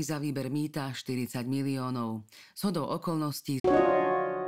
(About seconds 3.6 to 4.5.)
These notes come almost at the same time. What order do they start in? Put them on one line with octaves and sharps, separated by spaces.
F#4 C#5 D4 D#5 F4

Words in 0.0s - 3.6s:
za výber mýta 40 miliónov. S hodou okolností